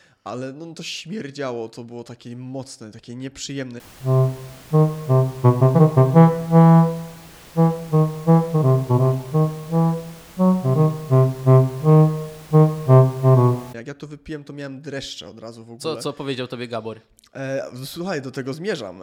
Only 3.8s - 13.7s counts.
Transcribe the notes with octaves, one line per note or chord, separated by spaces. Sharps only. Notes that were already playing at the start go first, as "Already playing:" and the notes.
C3
D#3
C3
B2
C3
E3
D#3
C3
E3
E3
E3
D#3
E3
D#3
C3
B2
C3
D#3
E3
F#3
C3
D#3
C3
C3
D#3
D#3
C3
C3
B2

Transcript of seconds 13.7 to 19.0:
Jak ja to wypiłem, to miałem dreszcze od razu w ogóle. Co, co powiedział tobie Gabor? E, słuchaj, do tego zmierzam.